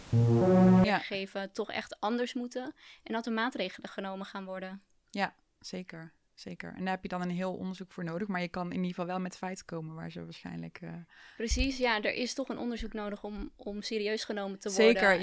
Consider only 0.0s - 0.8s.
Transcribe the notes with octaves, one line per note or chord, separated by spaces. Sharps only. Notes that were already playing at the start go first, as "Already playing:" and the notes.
A#2
F#3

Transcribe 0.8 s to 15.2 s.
weergegeven toch echt anders moeten. En dat er maatregelen genomen gaan worden. Ja, zeker. Zeker. En daar heb je dan een heel onderzoek voor nodig. Maar je kan in ieder geval wel met feiten komen waar ze waarschijnlijk... eh, Precies, ja, er is toch een onderzoek nodig om, om serieus genomen te Zeker, worden.